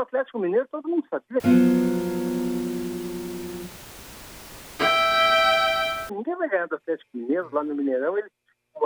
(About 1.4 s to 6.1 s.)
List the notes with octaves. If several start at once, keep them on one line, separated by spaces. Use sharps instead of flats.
F3 F#3 B3
E5 G5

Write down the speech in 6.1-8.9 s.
ninguém vai ganhar do Atlético Mineiro lá no Mineirão. Ele, o